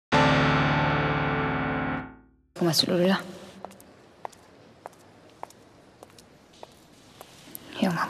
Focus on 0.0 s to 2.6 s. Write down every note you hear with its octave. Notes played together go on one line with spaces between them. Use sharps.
A1 D2 D3 C4 D5 A5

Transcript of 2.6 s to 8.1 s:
aku masuk dulu lah. Allah,